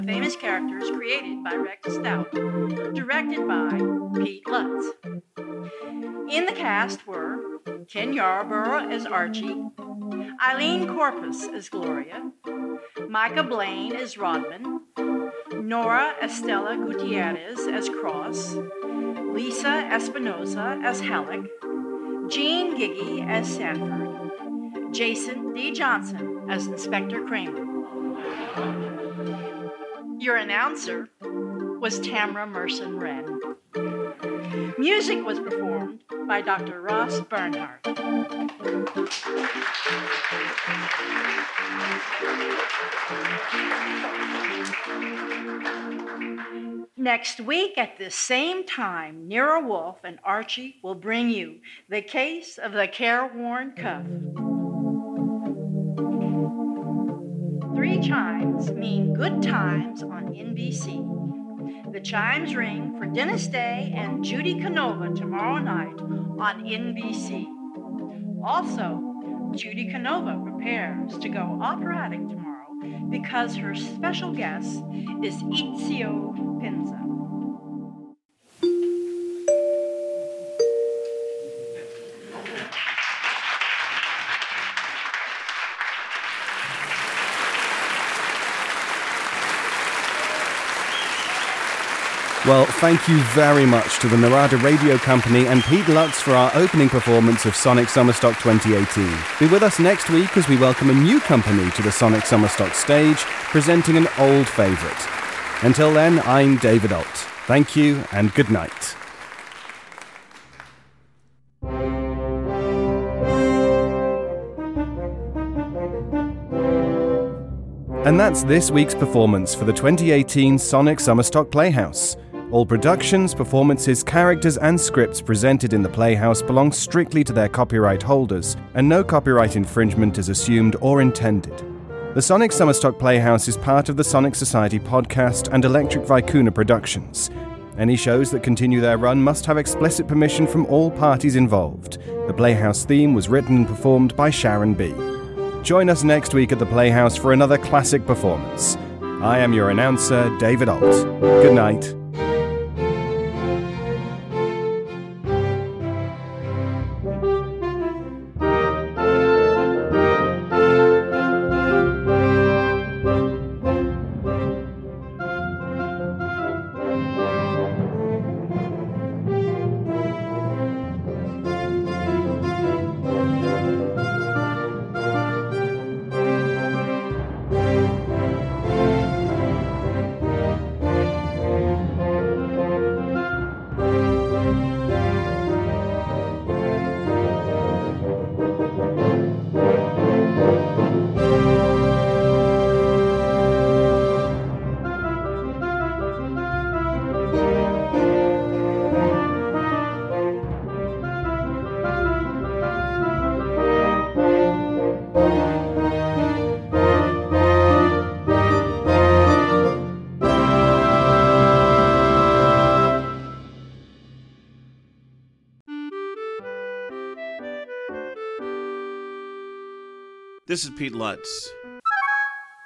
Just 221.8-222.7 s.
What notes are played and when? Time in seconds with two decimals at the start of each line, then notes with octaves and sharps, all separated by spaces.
221.86 E6
221.91 G#5
221.96 G5
222.02 C#6
222.07 G#5